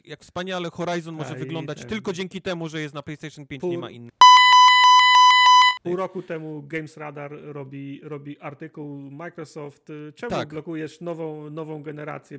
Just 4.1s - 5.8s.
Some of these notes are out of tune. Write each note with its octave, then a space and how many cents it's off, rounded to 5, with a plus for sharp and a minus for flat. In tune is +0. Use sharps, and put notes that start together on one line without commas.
B5 +20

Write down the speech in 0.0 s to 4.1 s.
jak wspaniale Horizon może i wyglądać ten- tylko dzięki temu, że jest na PlayStation 5, Pół, nie ma innych.